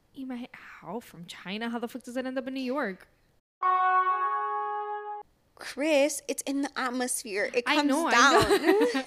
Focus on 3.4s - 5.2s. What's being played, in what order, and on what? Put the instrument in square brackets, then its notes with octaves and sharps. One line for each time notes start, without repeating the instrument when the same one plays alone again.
[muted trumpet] F#4 [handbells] C#6
[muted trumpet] G#4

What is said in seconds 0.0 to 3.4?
Ima- How from China? How the fuck does it end up in New York?